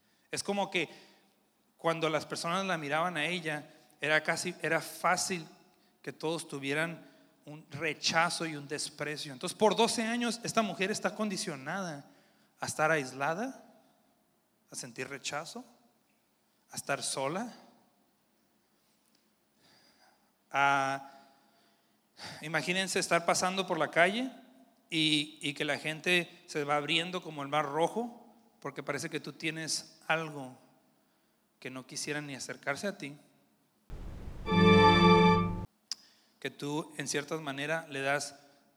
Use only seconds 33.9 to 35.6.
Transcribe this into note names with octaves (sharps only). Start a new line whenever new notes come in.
G2 F3 A4 D6